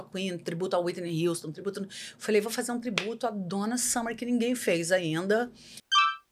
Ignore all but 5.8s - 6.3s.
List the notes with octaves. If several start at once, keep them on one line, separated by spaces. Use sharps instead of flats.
D6 E6 G6